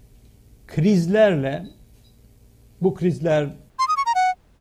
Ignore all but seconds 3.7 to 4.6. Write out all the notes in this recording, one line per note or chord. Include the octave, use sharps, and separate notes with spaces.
C6
D#6
C#6
A#5
F#5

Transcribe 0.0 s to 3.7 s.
krizlerle bu krizler